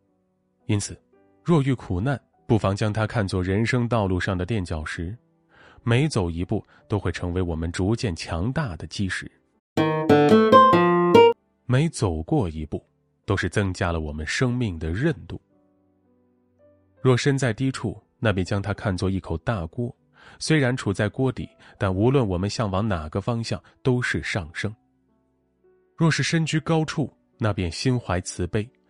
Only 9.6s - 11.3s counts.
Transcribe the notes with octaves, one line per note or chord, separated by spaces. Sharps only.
D#3
D3
A3
C5
F3
A#4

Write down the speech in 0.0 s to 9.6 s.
因此，若遇苦难，不妨将它看作人生道路上的垫脚石。每走一步，都会成为我们逐渐强大的基石；